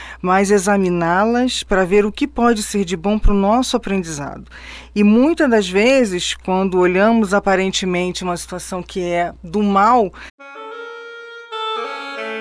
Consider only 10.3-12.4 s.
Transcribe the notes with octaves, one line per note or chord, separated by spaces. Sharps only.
C#4
A4
A#4
A4
A#3
C#4
A3